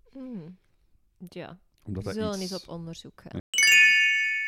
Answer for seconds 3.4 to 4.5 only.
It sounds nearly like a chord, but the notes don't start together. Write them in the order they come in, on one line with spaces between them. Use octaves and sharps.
F#7 C#7 A6 F7 D#7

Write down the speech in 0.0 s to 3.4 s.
Hmm. Ja, Omdat we dat zullen iets... eens op onderzoek gaan.